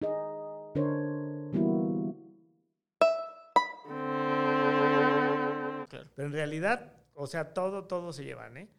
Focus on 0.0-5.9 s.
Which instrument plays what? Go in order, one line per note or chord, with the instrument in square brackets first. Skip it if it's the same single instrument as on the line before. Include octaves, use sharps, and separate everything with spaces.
[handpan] D#4 G#4 D#5
D3 D4 A#4 C5 C#5
E3 G3 A#3 B3 E4 F#4
[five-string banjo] E5
B5
[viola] D3 C4